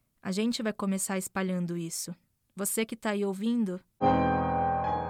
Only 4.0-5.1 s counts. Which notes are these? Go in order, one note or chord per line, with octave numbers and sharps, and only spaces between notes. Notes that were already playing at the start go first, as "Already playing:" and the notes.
Already playing: E2 B2 G#3 C4 D#4 G5
G#5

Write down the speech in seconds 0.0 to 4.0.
A gente vai começar espalhando isso. Você que está aí ouvindo